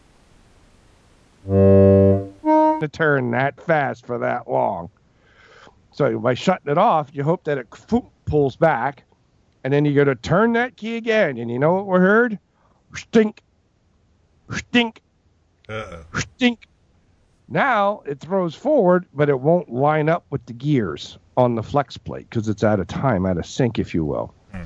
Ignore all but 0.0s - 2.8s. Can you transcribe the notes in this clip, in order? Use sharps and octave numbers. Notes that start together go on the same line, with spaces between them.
G2
D#4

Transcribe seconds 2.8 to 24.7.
to turn that fast for that long. So by shutting it off, you hope that it pulls back, and then you got to turn that key again. And you know what we heard? Stink, stink, Uh-uh. stink. Now it throws forward, but it won't line up with the gears on the flex plate because it's out of time, out of sync, if you will.